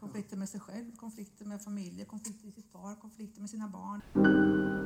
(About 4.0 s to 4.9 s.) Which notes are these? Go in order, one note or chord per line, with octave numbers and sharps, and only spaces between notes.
G#2 D#3 G3 C4
F#6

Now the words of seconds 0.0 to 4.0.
Konflikter med sig själv, konflikter med familjer, konflikter i sitt par, konflikter med sina barn.